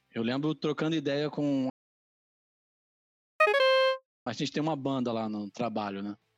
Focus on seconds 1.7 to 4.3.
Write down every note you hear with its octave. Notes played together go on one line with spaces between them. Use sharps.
D#5
G#4
C#5
C5